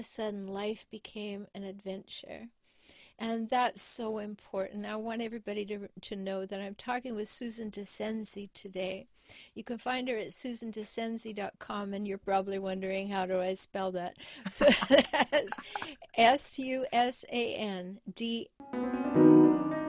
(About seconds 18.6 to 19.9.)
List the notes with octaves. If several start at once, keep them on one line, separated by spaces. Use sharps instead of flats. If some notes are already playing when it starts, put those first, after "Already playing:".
Already playing: C#4
B3
C4
C#4
D4
D#3 F#3 B3 D#4
D4
D#4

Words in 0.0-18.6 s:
a sudden life became an adventure. And that's so important. I want everybody to, to know that I'm talking with Susan Dascenzi today. You can find her at susandascenzi.com, and you're probably wondering, how do I spell that? So that's S U S A N D